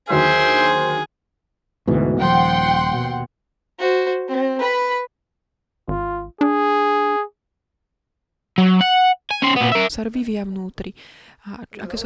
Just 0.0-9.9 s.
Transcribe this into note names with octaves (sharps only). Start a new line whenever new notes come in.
D#2 D3 F#3 G#4 C5 E5 G5 C6
D2 G#2 B2 E3
D#1 F3 F#5 G5 C6
D#2 B2
F#4 C5
C4
B4 B5
G#1 F4
D4 G#4
F#3
F#5
G#5
C#4 C5
A#2 B3
A#4 E5